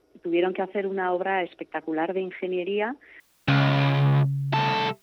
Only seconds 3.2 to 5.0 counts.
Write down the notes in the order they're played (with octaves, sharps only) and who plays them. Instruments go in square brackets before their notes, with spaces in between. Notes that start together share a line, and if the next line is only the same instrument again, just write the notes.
[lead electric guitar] C#2 [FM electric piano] C#3
[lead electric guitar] C2 A4